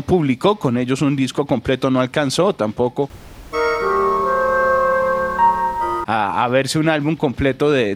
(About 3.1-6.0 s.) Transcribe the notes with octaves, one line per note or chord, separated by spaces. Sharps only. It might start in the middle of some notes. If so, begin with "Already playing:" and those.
D#4 A#4 E5 C#6
F#3 A3 G4
C5
A#5
F4 A#4 D#5 B5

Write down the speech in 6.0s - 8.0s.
a, a verse un álbum completo de,